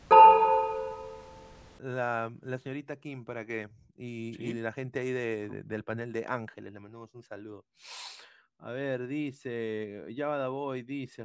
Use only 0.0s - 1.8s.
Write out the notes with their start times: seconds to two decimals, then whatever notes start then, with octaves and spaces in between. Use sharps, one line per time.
0.11 A4 C5 A5 B5